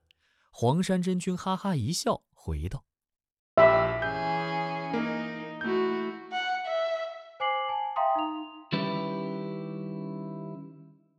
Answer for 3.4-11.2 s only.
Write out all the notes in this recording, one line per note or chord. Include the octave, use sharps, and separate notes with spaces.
A#1 G4 E5 B5
E3 C#4 G#4 G6
A#3 D#4
A3 E4 F#4 G6
F#5
E5
C5 G#5 D6 C7 F#7
G#5 A5
E5 F5 G5 A#5 C6 D#6
D#4 F7
D#3 G3 C#4 E4 G4 B4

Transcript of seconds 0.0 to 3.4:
黄山真君哈哈一笑，回道